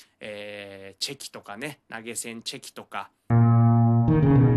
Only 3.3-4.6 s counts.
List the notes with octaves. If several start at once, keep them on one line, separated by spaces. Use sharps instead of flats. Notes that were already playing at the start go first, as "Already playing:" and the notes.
Already playing: A#2
D#3
C#3
B2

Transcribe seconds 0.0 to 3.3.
えー、チェキとかね、投げ銭チェキとか、